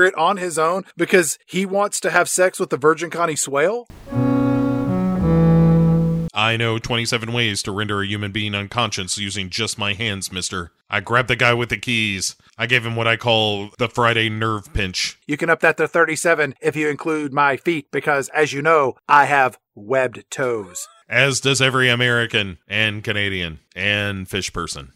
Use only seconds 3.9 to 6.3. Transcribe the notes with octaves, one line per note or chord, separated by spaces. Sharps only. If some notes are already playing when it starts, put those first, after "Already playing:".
B2 C#4
F#3
D2 E3